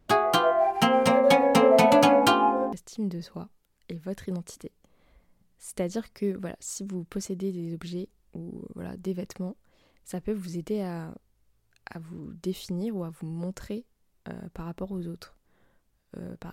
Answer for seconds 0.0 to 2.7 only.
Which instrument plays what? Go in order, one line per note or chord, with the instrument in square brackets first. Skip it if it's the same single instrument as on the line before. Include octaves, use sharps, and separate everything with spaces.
[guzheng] F#4 G#4 [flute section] E5
[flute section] B4
[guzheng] F4 G4
[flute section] E5
G5
G5
[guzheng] A#3 C4
[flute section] G5
[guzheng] A#3 C4 [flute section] C#5
[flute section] C#5
[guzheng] B3 C#4
[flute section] C#5
[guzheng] A#3 C4 [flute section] A4
[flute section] E5
[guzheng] A3 B3
[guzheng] D4 [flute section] C#5
[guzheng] B3 C#4 [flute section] F5
[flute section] G#5
[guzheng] F4 G4
[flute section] G#5
C5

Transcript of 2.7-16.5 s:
estime de soi et votre identité. C'est-à-dire que voilà, si vous possédez des objets ou voilà, des vêtements, ça peut vous aider à, vous définir ou à vous montrer euh, par rapport aux autres. Euh, par